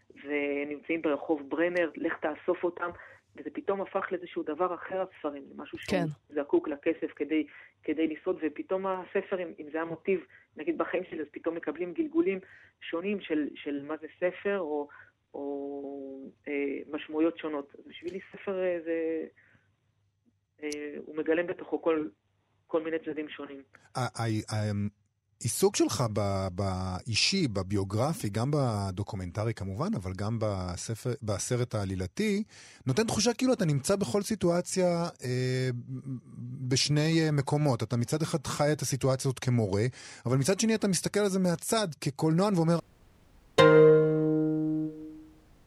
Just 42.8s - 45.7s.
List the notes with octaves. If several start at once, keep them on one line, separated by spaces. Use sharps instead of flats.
D#3 A#4 C5